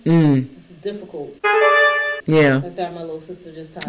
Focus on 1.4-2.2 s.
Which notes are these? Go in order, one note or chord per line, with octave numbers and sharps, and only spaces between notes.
G#4
A4
D5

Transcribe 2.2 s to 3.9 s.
Yeah. That's that my little sister just tied.